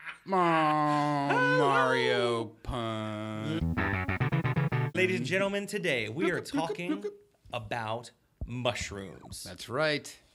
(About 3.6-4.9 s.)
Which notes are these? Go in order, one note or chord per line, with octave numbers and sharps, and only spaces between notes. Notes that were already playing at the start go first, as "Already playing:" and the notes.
E2
E2 G2
F#2
F#2
B2 D3
C#3 E3
B2 D3
C#3 E3
B2 D3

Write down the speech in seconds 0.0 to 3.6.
Mario pun.